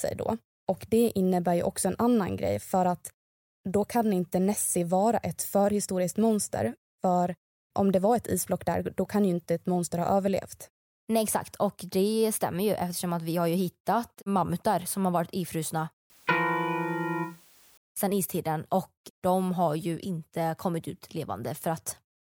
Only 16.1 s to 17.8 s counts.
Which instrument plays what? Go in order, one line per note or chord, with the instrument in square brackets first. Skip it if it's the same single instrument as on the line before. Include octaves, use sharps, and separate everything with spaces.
[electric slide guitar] E3 F3 A#4 B4